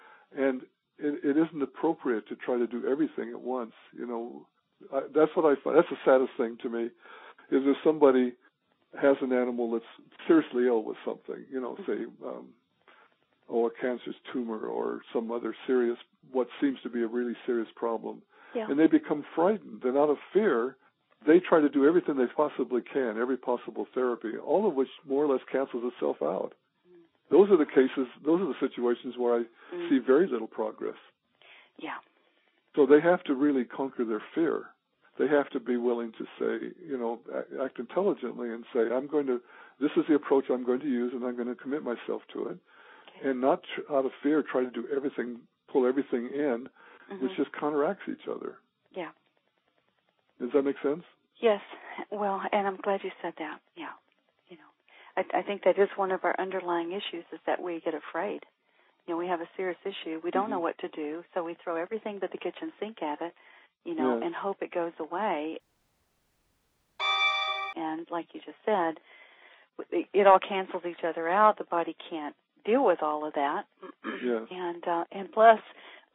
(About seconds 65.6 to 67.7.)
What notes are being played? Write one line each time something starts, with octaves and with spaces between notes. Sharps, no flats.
G4 D#5 D6 D#6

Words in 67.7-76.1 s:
And like you just said, it, it all cancels each other out. The body can't deal with all of that. Yes. And uh, and plus,